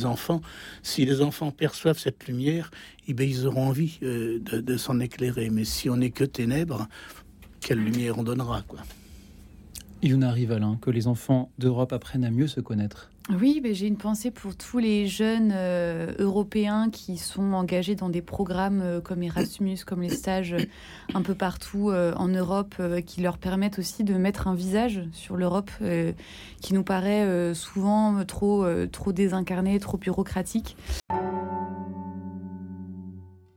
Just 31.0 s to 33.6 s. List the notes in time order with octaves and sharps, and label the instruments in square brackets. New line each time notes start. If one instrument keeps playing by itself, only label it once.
[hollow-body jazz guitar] F#2 G3 [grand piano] F#4 A5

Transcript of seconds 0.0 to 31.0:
enfants. Si les enfants perçoivent cette lumière, eh ben, ils auront envie de, de s'en éclairer. Mais si on n'est que ténèbres, quelle lumière on donnera, quoi. Yuna Rivalin, que les enfants d'Europe apprennent à mieux se connaître. Oui, j'ai une pensée pour tous les jeunes euh, européens qui sont engagés dans des programmes euh, comme Erasmus, comme les stages euh, un peu partout en Europe, qui leur permettent aussi de mettre un visage sur l'Europe qui nous paraît souvent trop, trop désincarné, trop bureaucratique,